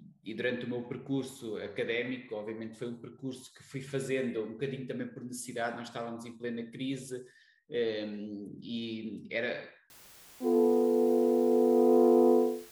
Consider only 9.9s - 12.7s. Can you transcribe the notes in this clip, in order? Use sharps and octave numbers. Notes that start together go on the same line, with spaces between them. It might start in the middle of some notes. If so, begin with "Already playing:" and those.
B3 F4 A4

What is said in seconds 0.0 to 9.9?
e, durante o meu percurso académico, obviamente foi um percurso que fui fazendo um bocadinho também por necessidade, nós estávamos em plena crise um, ehm, e era,